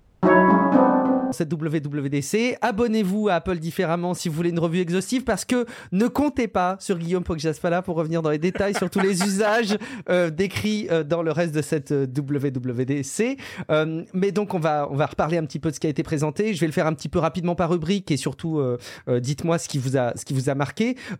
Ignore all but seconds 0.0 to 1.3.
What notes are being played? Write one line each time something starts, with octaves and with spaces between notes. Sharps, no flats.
F#3 D#4 E4 C#5
G#3 C#4
B3 C4 D4
C4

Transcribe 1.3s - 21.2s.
cette WWDC. Abonnez-vous à Apple différemment si vous voulez une revue exhaustive parce que ne comptez pas sur Guillaume Poggiaspala pour revenir dans les détails sur tous les usages euh, décrits euh, dans le reste de cette euh, WWDC. Euh, mais donc on va on va reparler un petit peu de ce qui a été présenté. Je vais le faire un petit peu rapidement par rubrique et surtout dites-moi ce qui vous a ce qui vous a marqué.